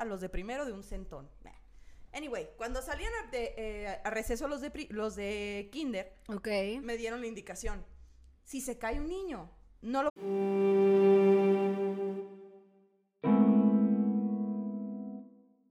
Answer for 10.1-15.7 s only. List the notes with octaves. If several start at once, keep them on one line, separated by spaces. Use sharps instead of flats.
G3 G4
G#3 A3 B3 C4 E4 A#4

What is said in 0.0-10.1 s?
los de primero de un centón. Anyway, cuando salían a, de, eh, a receso los de, pri- los de kinder, ok. me dieron la indicación. Si se cae un niño, no lo